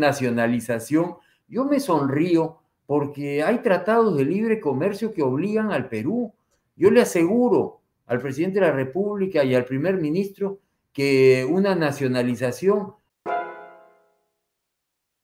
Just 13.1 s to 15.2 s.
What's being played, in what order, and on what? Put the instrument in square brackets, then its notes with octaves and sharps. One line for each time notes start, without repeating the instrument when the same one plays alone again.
[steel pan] F4 G#4 B4 C5 E5 F5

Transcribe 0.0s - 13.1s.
nacionalización, yo me sonrío porque hay tratados de libre comercio que obligan al Perú. Yo le aseguro al presidente de la República y al primer ministro que una nacionalización